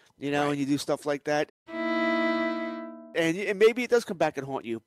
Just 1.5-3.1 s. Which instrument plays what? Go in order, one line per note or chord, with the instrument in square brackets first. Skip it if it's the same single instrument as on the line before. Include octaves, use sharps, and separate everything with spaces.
[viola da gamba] A#3 D#4 E4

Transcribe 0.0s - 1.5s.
you know, Right. and you do stuff like that.